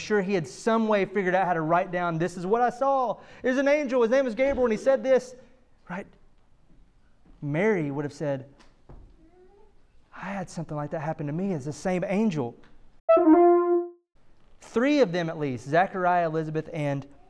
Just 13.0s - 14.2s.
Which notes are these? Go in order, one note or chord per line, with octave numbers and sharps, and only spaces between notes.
E5
F4
D#4
F4